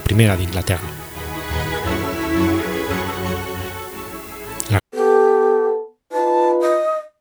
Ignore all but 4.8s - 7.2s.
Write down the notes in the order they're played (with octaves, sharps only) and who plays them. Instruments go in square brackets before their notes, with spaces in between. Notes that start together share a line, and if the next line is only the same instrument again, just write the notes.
[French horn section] B3 A4 [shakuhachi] G4
[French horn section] D#4 F4 B4 [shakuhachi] A5
[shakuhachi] D#5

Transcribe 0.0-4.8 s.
I de Inglaterra. La